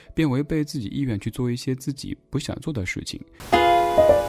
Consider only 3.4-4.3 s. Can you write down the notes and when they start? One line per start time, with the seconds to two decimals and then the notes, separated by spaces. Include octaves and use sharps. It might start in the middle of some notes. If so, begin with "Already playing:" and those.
3.52 F4 G#4 B4 F5
3.98 D#5
4.09 D5